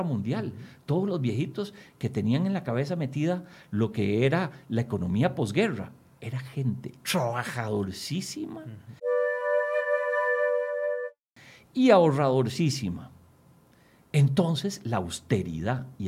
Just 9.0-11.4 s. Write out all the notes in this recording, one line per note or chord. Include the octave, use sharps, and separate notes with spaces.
B4 D5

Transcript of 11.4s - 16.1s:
y ahorradorcísima. Entonces, la austeridad y